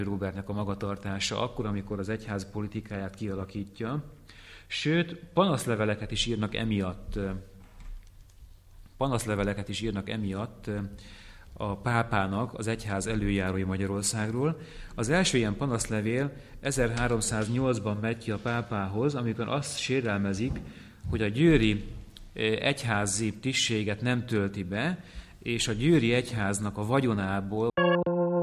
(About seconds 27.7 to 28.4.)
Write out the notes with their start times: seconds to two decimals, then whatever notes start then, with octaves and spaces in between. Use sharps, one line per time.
27.77 F3 C#5
28.06 F3